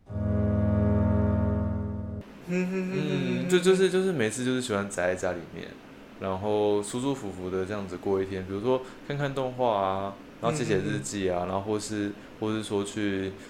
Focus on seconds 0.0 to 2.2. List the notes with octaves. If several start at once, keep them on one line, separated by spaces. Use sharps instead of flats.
E2 G#2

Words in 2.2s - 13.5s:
嗯，就就是就是每次就是喜欢宅在家里面，然后舒舒服服的这样子过一天，比如说看看动画啊，然后写写日记啊，然后或是或是说去